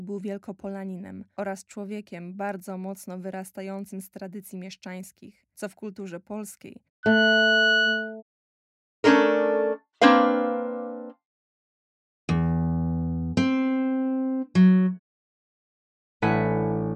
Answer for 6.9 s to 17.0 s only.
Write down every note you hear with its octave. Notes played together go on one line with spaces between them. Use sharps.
A3 F#6
A3 C#4 D4 A4 A#4
A#3 C4 D4 B4 F5
E2
C4
F#3
A1 A3 D4 F#5 G#5 B6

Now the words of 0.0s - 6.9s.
był wielkopolaninem oraz człowiekiem bardzo mocno wyrastającym z tradycji mieszczańskich, co w kulturze polskiej,